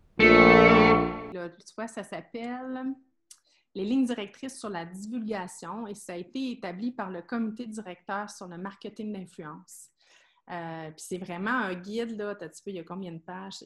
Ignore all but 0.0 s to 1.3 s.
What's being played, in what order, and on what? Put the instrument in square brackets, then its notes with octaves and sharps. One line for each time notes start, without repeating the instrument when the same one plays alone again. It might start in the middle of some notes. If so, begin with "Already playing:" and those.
[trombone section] A#1 [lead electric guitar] A3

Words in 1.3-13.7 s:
Là. Tu vois, ça s'appelle les lignes directrices sur la divulgation et ça a été établi par le comité directeur sur le marketing d'influence. Euh, puis c'est vraiment un guide, là, tu il y a combien de pages?